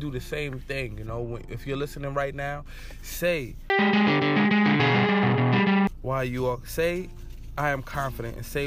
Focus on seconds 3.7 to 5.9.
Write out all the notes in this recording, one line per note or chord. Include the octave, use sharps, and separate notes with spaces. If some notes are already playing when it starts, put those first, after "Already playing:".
Already playing: G4
G#3
G#3
D3
D3
G#3
G#3
D3
B2 G#4
G3
G3
B2
B2
G3
G3